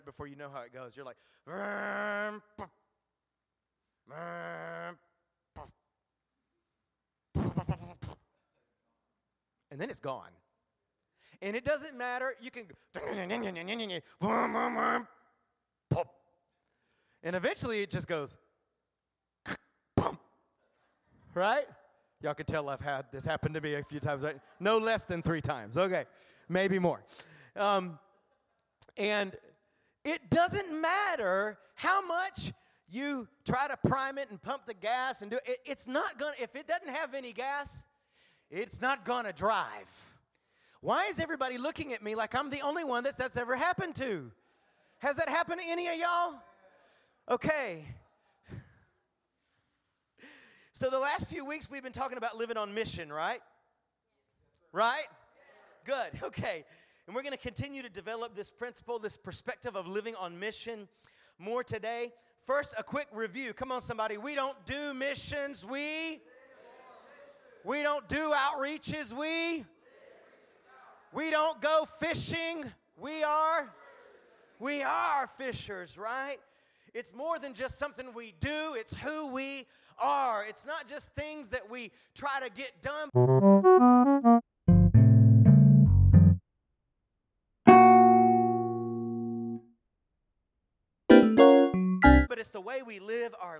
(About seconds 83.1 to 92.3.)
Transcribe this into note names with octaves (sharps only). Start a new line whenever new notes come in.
B2
C3
G3
F#4
B3
C#4
A#3
G1 F3
A2 C3
C#3 G3 A3
F#1
F#2 D#3 F3 G3
A#2 F#4
A#3 C4 D4 E4 G4 B4
A3
C#4 F4 A#4 C#5 F#5
F#3
C2 C4 D4 G#5 F6 B6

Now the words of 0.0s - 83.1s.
before, you know how it goes. You're like, and then it's gone. And it doesn't matter, you can. And eventually it just goes, right? Y'all can tell I've had this happen to me a few times, right? No less than three times. Okay, maybe more. Um, and it doesn't matter how much you try to prime it and pump the gas and do it, it's not gonna, if it doesn't have any gas, it's not gonna drive. Why is everybody looking at me like I'm the only one that that's ever happened to? Has that happened to any of y'all? Okay. So, the last few weeks we've been talking about living on mission, right? Right? Good, okay. And we're going to continue to develop this principle, this perspective of living on mission more today. First, a quick review. Come on, somebody. We don't do missions, we. We don't do outreaches, we. We don't go fishing. We are we are fishers, right? It's more than just something we do, it's who we are. It's not just things that we try to get done,